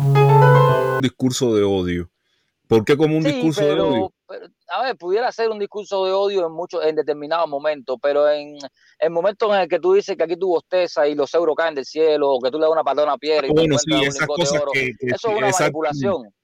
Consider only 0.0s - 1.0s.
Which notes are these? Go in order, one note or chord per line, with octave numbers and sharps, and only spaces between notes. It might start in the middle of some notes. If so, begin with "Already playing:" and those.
Already playing: C#3
G#4 G#5
A4 A5
B4 B5
C5 C6
C3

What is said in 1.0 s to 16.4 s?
discurso de odio. ¿Por qué como un Sí, discurso de odio? pero, a ver, pudiera ser un discurso de odio en muchos, en determinados momentos, pero en el momento en el que tú dices que aquí tú bostezas y los euros caen del cielo, o que tú le das una patada a una piedra y Ah, bueno, sí, esas cosas oro, que- que- eso es una manipulación,